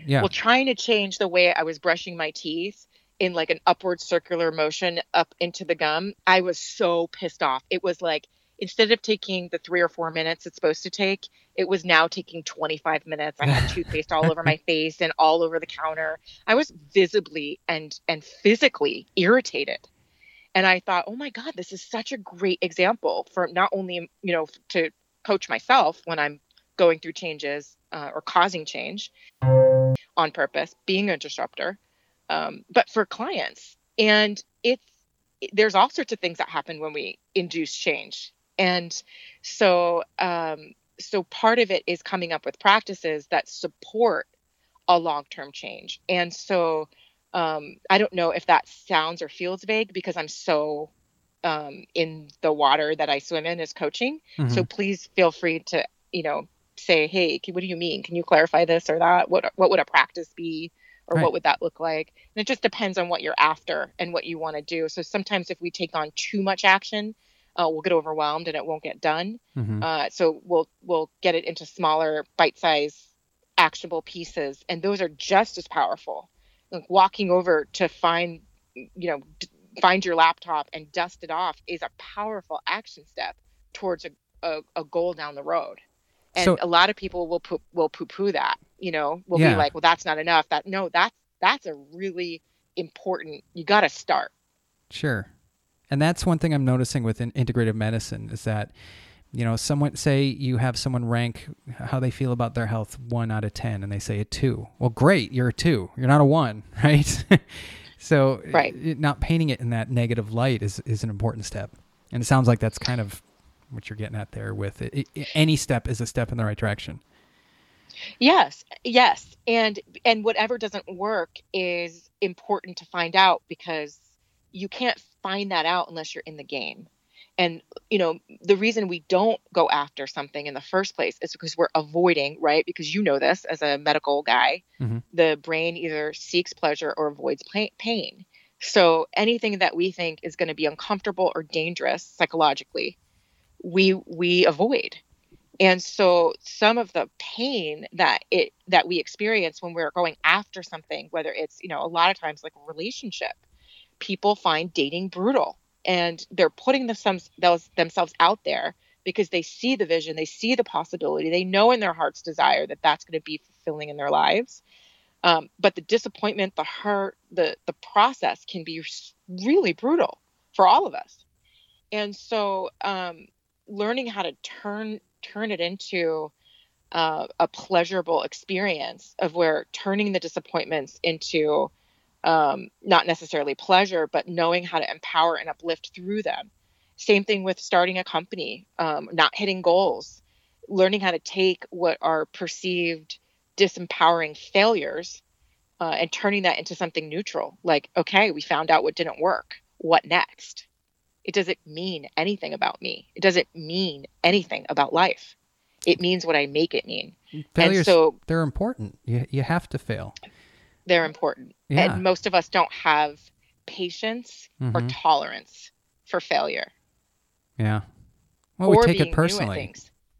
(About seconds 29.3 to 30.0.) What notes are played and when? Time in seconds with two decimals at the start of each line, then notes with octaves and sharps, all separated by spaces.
29.42 C3